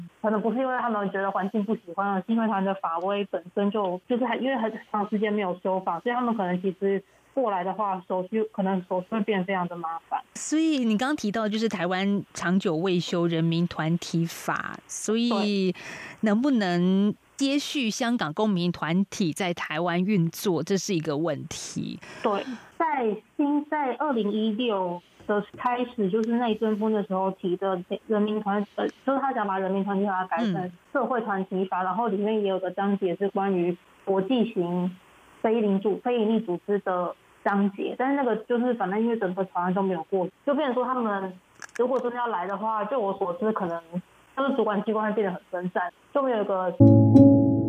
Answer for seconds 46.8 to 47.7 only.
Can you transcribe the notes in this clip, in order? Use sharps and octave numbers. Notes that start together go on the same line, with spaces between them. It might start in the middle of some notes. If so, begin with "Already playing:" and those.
Already playing: A2 C#4
C#4